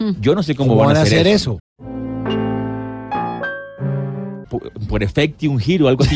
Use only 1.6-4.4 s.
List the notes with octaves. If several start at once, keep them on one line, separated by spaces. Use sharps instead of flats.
A1 C4
A3 G4 F7
A#1 G#5
C#5 G6
C#3 G3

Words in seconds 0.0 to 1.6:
Yo no sé cómo, van, a hacer eso.